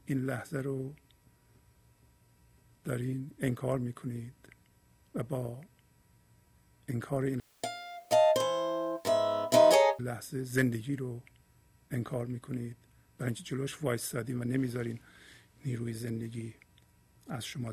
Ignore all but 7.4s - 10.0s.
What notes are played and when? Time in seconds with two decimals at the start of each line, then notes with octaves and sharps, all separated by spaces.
7.64 F5
8.11 D#5 F5 A5
8.36 E3 C5
9.05 G#2 B3 E5
9.52 D#2 F3 D#4 B4 E5
9.71 G#4 A4 C#5 D#5 G#5 A#5